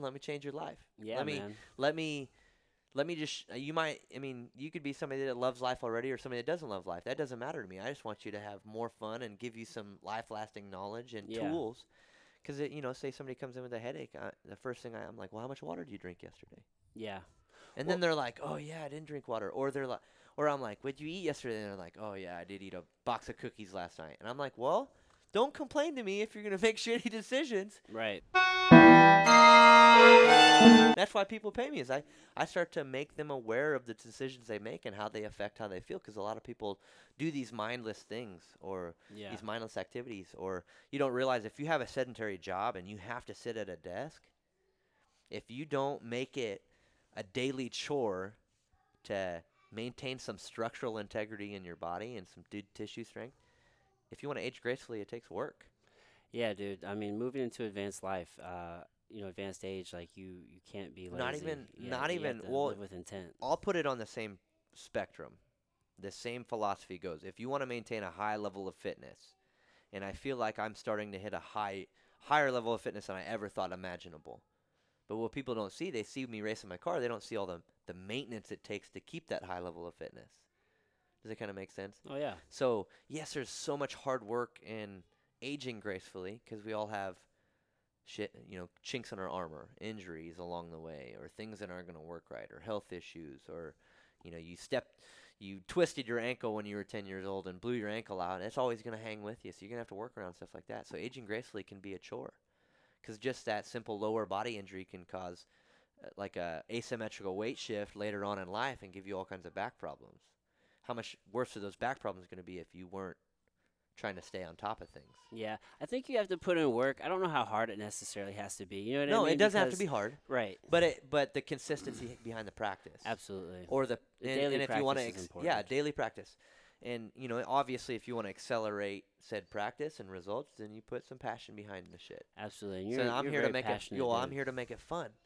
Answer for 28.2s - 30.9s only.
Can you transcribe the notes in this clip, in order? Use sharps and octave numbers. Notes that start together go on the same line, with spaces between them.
F#4
E3 G3 B3 E4
A#3 D#5 C7
A3 B4
D#3 F#5 A5
A3 A#3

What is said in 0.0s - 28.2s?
Let me change your life. Yeah, let me man. let me let me just uh, you might I mean, you could be somebody that loves life already or somebody that doesn't love life. That doesn't matter to me. I just want you to have more fun and give you some life-lasting knowledge and Yeah. tools. Cuz you know, say somebody comes in with a headache, I, the first thing I, I'm like, "Well, how much water did you drink yesterday?" Yeah, And then they're like, "Oh yeah, I didn't drink water." Or they're like or I'm like, "What'd you eat yesterday?" And they're like, "Oh yeah, I did eat a box of cookies last night." And I'm like, "Well, don't complain to me if you're going to make shitty decisions." right.